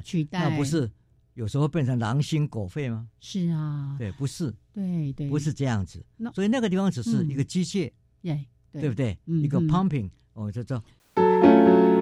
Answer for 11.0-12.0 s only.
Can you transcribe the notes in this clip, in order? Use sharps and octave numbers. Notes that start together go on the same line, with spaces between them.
F#3 A4
A3 C#4 F4
F#3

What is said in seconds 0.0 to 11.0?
取代，那不是有时候变成狼心狗肺吗？是啊，对，不是，对对，不是这样子，所以那个地方只是一个机械，对，对不对？一个 pumping，哦，叫做。